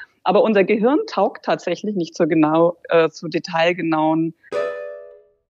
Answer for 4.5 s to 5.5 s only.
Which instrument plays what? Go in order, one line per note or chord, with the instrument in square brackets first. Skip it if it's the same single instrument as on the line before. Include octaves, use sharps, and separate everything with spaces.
[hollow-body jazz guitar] G#4 B4 C#5 D5 E5